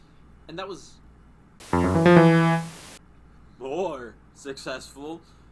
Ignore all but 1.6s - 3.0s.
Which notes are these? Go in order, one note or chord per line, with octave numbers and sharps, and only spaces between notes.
F2
F#2
E3
F3
E3